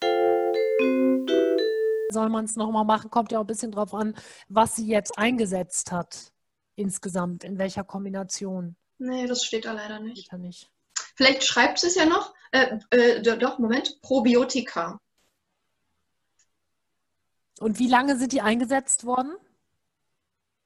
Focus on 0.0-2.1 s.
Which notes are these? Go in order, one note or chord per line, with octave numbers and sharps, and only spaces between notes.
F4 A4 C5 F5 G5
A4 C5
C4 F#4 C5
E4 F#4 G4 B4 E5
A4